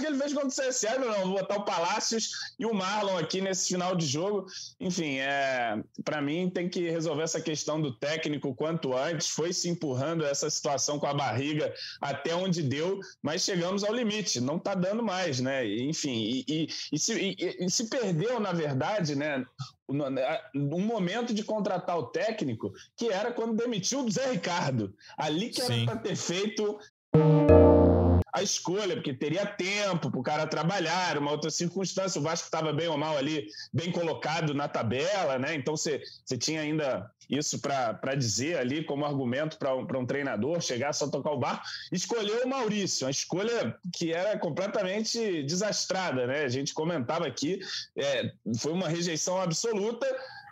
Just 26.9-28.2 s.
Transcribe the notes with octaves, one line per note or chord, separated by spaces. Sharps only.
D#3 D4 A#4
F2 F3 A#3 C4 A#4 D#5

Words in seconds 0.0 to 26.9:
que ele fez contra o CSA. Não, vou botar o Palácios e o Marlon aqui nesse final de jogo. Enfim, é, para mim tem que resolver essa questão do técnico quanto antes. Foi se empurrando essa situação com a barriga até onde deu, mas chegamos ao limite. Não está dando mais, né? Enfim, e, e, e, se, e se perdeu, na verdade, né? Um momento de contratar o técnico que era quando demitiu o Zé Ricardo. Ali que era para ter feito